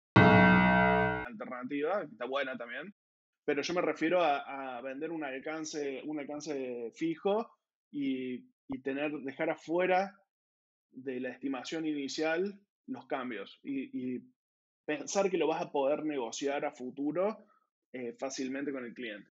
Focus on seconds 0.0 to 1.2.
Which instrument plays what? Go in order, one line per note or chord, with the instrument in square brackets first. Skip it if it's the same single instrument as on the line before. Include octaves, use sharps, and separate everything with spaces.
[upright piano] B1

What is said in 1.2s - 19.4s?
alternativa, está buena también, pero yo me refiero a, vender un alcance, un alcance fijo y, tener, dejar afuera de la estimación inicial los cambios y, pensar que lo vas a poder negociar a futuro eh, fácilmente con el cliente.